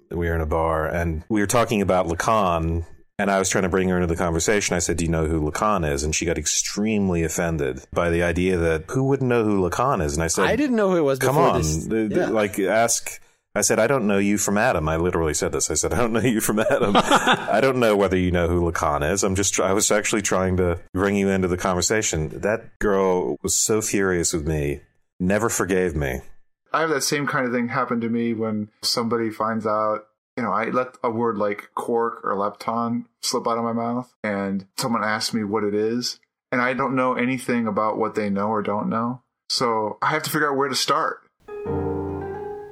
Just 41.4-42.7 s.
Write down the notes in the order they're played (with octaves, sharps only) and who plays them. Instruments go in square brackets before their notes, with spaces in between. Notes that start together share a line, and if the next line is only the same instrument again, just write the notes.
[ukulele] G#4
[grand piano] F2 D3 G3 [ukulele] A#4
[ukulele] F4
G4
G#4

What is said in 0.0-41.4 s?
We were in a bar and we were talking about Lacan and I was trying to bring her into the conversation. I said, Do you know who Lacan is? And she got extremely offended by the idea that who wouldn't know who Lacan is? And I said, I didn't know who it was. Come before on. This. Th- th- Yeah. Like, ask I said, I don't know you from Adam. I literally said this. I said, I don't know you from Adam. I don't know whether you know who Lacan is. I'm just, I was actually trying to bring you into the conversation. That girl was so furious with me, never forgave me. I have that same kind of thing happen to me when somebody finds out, you know, I let a word like quark or lepton slip out of my mouth and someone asks me what it is and I don't know anything about what they know or don't know. So I have to figure out where to start.